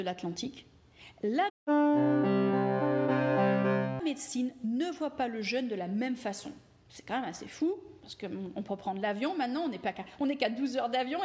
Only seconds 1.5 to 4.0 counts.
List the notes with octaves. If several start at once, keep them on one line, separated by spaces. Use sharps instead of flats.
D4
C3
G3
C3
D4
C3
G3
C3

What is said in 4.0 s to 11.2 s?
médecine ne voit pas le jeûne de la même façon. C'est quand même assez fou, parce qu'on peut prendre l'avion maintenant, on n'est qu'à 12 heures d'avion